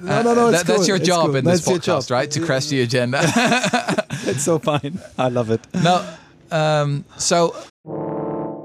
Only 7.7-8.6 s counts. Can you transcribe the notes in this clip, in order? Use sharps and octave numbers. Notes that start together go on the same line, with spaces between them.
A2 D3 D#3 F3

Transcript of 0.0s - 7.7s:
No, no, no, it's that, that's your It's job cool. in this That's your podcast, job. right? To crash the agenda. It's so fine. I love it. no. Um, so